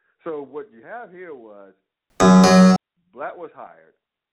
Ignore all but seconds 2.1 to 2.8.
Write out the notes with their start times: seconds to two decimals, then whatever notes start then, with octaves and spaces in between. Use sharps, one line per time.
2.20 F#2
2.44 F#3